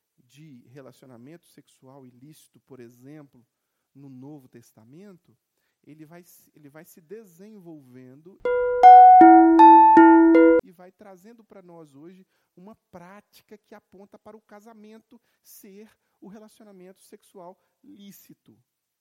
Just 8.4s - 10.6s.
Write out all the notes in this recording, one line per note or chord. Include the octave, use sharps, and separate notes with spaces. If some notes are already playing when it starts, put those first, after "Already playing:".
B4
F#5
E4
A5
E4
B4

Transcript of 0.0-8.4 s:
de relacionamento sexual ilícito, por exemplo, no Novo Testamento, ele vai, ele vai se desenvolvendo